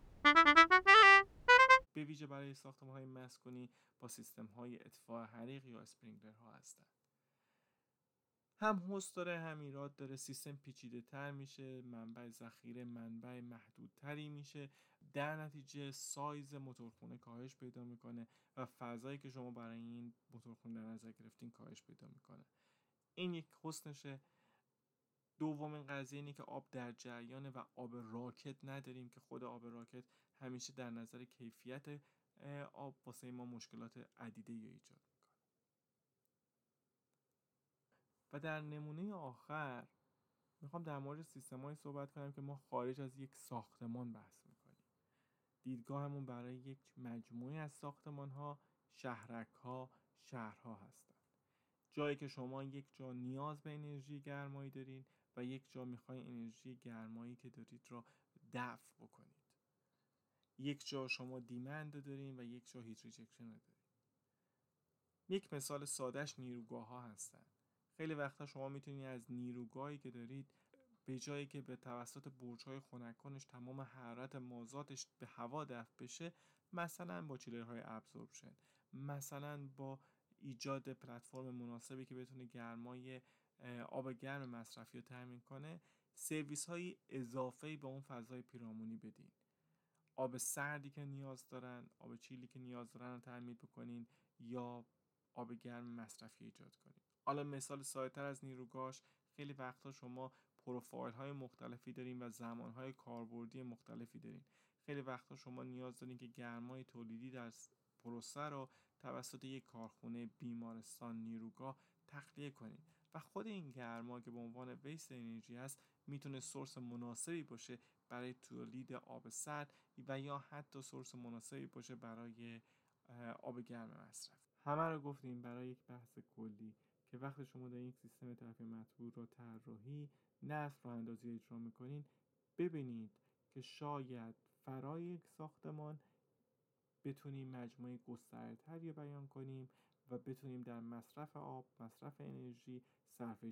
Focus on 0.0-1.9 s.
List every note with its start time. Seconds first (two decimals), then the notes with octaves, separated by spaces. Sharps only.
0.25 D4
0.36 E4
0.46 D4
0.56 E4
0.71 F#4
0.87 G4
0.94 A4
1.03 G4
1.49 B4
1.59 C5
1.70 C5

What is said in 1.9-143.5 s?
به ویژه برای ساختمان های مسکونی با سیستم های اطفاء حریق یا sprinkler ها هستند هم هست داره هم ایراد داره. سیستم پیچیده تر میشه منبع ذخیره منبع محدودتری میشه. در نتیجه سایز موتورخونه کاهش پیدا می‌کنه و فضایی که شما برای این موتورخونه در نظر گرفتین کاهش پیدا می‌کنه. این یک حسنشه دومین قضیه اینه که آب در جریانه و آب راکت نداریم که خود آب راکت همیشه در نظر کیفیت آب واسه ما مشکلات عدیده یا ایجاد و در نمونه آخر می‌خوام در مورد سیستم های صحبت کنم که ما خارج از یک ساختمان بحث می‌کنیم. دیدگاهمون برای یک مجموعه از ساختمان ها شهرک ها شهرها هستند جایی که شما یک جا نیاز به انرژی گرمایی دارین و یک جا می‌خواین انرژی گرمایی که دارید را دفع بکنید. یک جا شما demand دارین و یک جا heat rejection دارین. یک مثال سادهش نیروگاه ها هستن. خیلی وقتا شما می‌تونید از نیروگاهی که دارید به جایی که به توسط برج‌های خنکانش تمام حرارت مازاتش به هوا دفع بشه مثلا با چیلرهای ابزوربشن مثلا با ایجاد پلتفرم مناسبی که بتونه گرمای آب گرم مصرفی رو تامین کنه سرویس های اضافه به اون فضای پیرامونی بدین. آب سردی که نیاز دارن آب چیلی که نیاز دارن رو بکنین یا آب گرم مصرفی ایجاد کنین. حالا مثال سایتر از نیروگاش خیلی وقتا شما پروفایل های مختلفی دارین و زمان های کاربردی مختلفی دارین. خیلی وقتا شما نیاز دارین که گرمای تولیدی در پروسه رو توسط یک کارخونه بیمارستان نیروگاه تخلیه کنین و خود این گرما که به عنوان ویست انرژی هست می‌تونه سورس مناسبی باشه برای تولید آب سرد و یا حتی سورس مناسبی باشه برای آب گرم مصرف. همه رو گفتیم برای یک بحث کلی که وقتی شما در یک سیستم ترفیع مطبوع رو طراحی نصب رو اندازی اجرا می‌کنین ببینید که شاید فرای یک ساختمان بتونیم مجموعه گستردهتری بیان کنیم و بتونیم در مصرف آب، مصرف انرژی صرفه